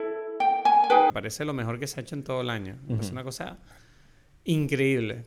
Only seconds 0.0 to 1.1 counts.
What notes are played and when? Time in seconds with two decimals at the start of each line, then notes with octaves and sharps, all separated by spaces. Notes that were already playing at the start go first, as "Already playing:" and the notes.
Already playing: E4 A4
0.40 G5
0.65 G#5
0.84 G#5
0.90 D#4 G#4 B4 G5